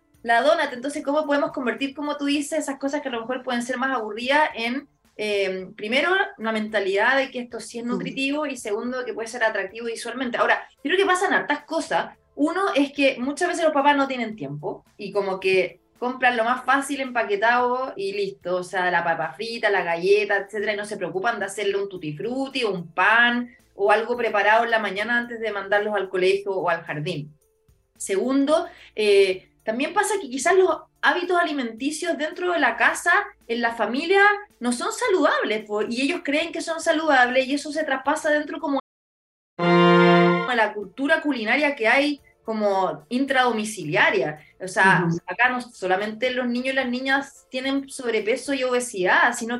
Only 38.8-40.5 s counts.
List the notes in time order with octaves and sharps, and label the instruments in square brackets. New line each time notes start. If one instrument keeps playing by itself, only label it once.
[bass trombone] F3 [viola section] A#4 F5 C6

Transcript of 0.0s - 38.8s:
la donut. Entonces, ¿cómo podemos convertir, como tú dices, esas cosas que a lo mejor pueden ser más aburridas en, eh, primero, una mentalidad de que esto sí es nutritivo y segundo, que puede ser atractivo visualmente? Ahora, creo que pasan hartas cosas. Uno es que muchas veces los papás no tienen tiempo y como que compran lo más fácil empaquetado y listo, o sea, la papa frita, la galleta, etcétera, y no se preocupan de hacerle un tutti frutti, un pan o algo preparado en la mañana antes de mandarlos al colegio o al jardín. Segundo, eh, también pasa que quizás los hábitos alimenticios dentro de la casa, en la familia, no son saludables, y ellos creen que son saludables y eso se traspasa dentro como